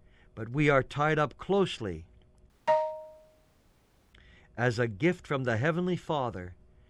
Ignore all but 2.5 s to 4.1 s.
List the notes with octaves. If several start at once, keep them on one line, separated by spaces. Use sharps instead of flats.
D#5 A#5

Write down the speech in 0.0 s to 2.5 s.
but we are tied up closely